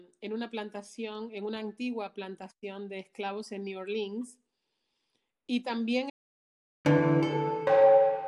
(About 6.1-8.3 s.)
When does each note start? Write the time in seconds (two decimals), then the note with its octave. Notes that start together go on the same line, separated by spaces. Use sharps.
6.86 D3 E3
7.23 A4
7.67 C#5 G5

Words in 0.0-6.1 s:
en una plantación, en una antigua plantación de esclavos en New Orleans. Y también